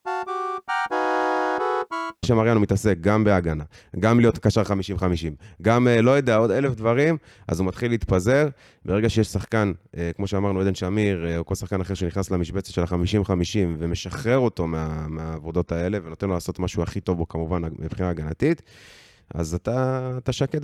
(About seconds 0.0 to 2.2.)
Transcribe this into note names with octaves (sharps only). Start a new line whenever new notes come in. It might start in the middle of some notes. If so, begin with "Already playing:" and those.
F#4 F5 A5
F#4 G4 D6
F#5 G5 A#5 D6 F6
D#4 F#4 B4 F5 G#5
F#4 G#4 A4 B4
E4 B5 C#6 F6